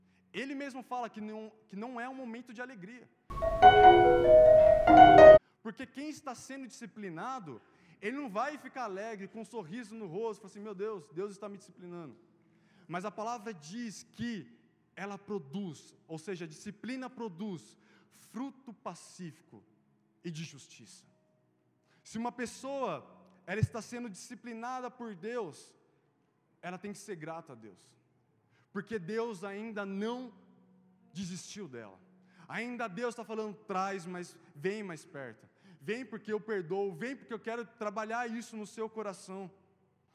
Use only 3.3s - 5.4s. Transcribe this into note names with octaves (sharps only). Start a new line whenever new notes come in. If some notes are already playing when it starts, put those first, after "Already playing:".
Already playing: C#6
E5
G#4 F#5
F4 F#5
B4
D#5
E5
E5
D#4 F5
F#5
G4
D#5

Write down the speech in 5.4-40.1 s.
Porque quem está sendo disciplinado, ele não vai ficar alegre, com um sorriso no rosto, falar assim: meu Deus, Deus está me disciplinando. Mas a palavra diz que ela produz, ou seja, a disciplina produz fruto pacífico e de justiça. Se uma pessoa ela está sendo disciplinada por Deus, ela tem que ser grata a Deus, porque Deus ainda não desistiu dela. Ainda Deus está falando, traz, mas vem mais perto. Vem porque eu perdoo, vem porque eu quero trabalhar isso no seu coração.